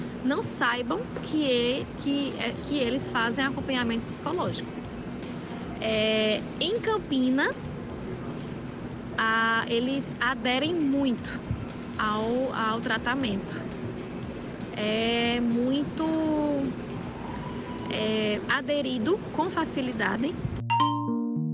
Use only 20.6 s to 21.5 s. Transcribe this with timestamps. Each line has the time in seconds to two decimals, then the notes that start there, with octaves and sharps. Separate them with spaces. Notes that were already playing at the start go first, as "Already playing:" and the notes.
Already playing: A#2
20.70 A#5
20.80 D4 C6
21.08 A#3
21.36 D#3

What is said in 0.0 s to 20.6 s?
não saibam que, que, é, que eles fazem acompanhamento psicológico. É, em Campina, a, eles aderem muito ao, ao tratamento é muito é, aderido com facilidade